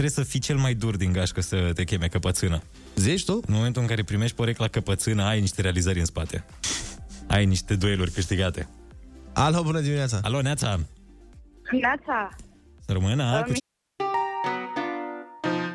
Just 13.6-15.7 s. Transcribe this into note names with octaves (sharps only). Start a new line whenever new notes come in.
G4
A#5
F#3 B3
B3 D4 F4
B2 F3 D#4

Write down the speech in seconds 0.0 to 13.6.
trebuie să fii cel mai dur din gașcă să te cheme căpățână. Zici tu? În momentul în care primești porecla căpățână, ai niște realizări în spate. Ai niște dueluri câștigate. Alo, bună dimineața Alo, Neața! Neața, Să rămână, uh, cu cine